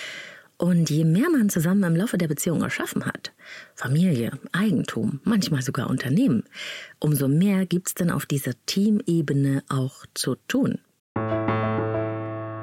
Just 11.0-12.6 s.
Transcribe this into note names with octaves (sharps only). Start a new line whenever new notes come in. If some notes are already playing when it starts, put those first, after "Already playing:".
A2
E4
A2
A3
A2
E4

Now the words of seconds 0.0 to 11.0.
Und je mehr man zusammen im Laufe der Beziehung erschaffen hat, Familie, Eigentum, manchmal sogar Unternehmen, umso mehr gibt's dann auf dieser Teamebene auch zu tun.